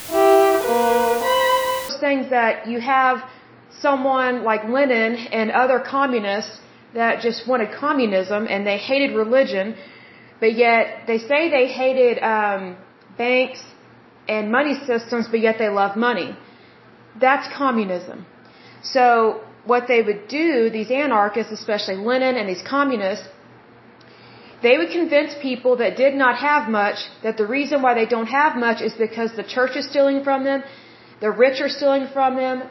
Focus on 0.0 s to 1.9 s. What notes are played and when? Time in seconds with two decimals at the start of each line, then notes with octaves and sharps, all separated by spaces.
0.11 E4 G4
0.63 A#3 B4
1.23 C5 B5